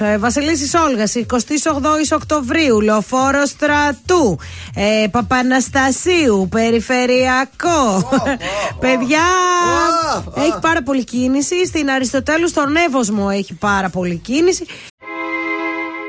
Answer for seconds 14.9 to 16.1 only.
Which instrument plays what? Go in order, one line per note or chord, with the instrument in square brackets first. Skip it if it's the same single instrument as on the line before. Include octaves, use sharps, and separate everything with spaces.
[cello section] E4 G#4 C5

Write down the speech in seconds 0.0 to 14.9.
Ε, Βασιλίσης Όλγας, 28 Οκτωβρίου, Λεωφόρο Στρατού, ε, Παπαναστασίου, Περιφερειακό. Παιδιά, έχει πάρα πολύ κίνηση. Στην Αριστοτέλους, στον Εύωσμο έχει πάρα πολύ κίνηση.